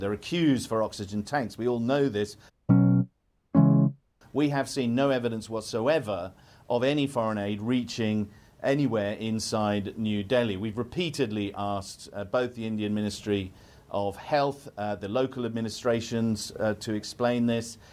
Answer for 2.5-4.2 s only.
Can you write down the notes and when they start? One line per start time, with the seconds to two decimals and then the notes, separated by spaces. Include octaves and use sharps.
2.69 B2 F#3 C#4
3.55 C#3 E3 G#3 C#4